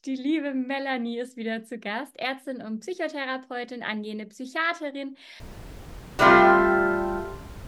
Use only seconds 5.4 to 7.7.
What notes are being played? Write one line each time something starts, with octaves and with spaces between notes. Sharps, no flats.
F#3 G3 A3 C4 F4 G4